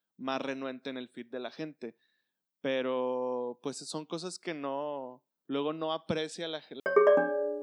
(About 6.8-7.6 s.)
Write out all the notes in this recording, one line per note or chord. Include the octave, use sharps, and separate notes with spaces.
C#5
G#4
D5
D4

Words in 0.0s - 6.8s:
más renuente en el feed de la gente. Pero pues son cosas que no, luego no aprecia la,